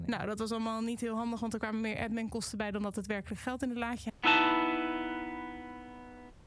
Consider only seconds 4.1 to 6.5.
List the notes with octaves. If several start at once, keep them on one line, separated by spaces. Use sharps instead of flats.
B3 D#4 E4 B4 A5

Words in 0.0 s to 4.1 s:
niet. Nou, dat was allemaal niet heel handig, want er kwamen meer adminkosten bij dan dat het werkelijk geld in het laadje